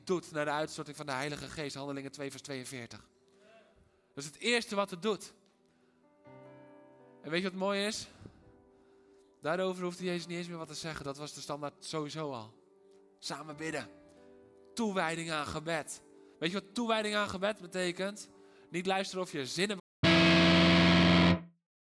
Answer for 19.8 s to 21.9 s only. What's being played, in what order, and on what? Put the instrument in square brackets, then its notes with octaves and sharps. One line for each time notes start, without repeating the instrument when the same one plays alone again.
[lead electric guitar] F2 E4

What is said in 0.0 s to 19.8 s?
doet naar de uitstorting van de Heilige Geest, Handelingen 2, vers 42. Dat is het eerste wat het doet. En weet je wat mooi is? Daarover hoefde Jezus niet eens meer wat te zeggen. Dat was de standaard sowieso al. Samen bidden. Toewijding aan gebed. Weet je wat toewijding aan gebed betekent? Niet luisteren of je zin hebt